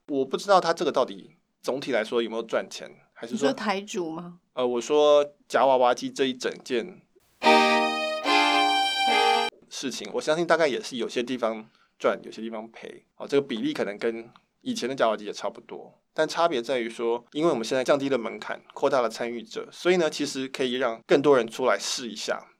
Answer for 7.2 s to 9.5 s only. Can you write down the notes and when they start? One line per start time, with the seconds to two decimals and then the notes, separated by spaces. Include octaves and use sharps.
7.42 A#3 D#4 G4 D#5
8.25 D4 F4 G#4 G5
9.07 A#3 D4 G#4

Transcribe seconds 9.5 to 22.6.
事情，我相信大概也是有些地方赚，有些地方赔啊，这个比例可能跟以前的夹娃娃机也差不多。但差别在于说，因为我们现在降低了门槛，扩大了参与者，所以呢，其实可以让更多人出来试一下。